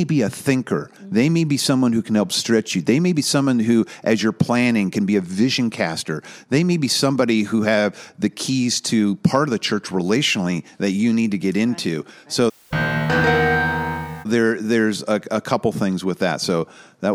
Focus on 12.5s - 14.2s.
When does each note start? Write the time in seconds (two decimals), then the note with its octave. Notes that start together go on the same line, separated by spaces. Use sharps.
12.73 A#1 D#3 A#3 C5
13.10 E2 G#2 B3 G5
13.24 A#4 F#5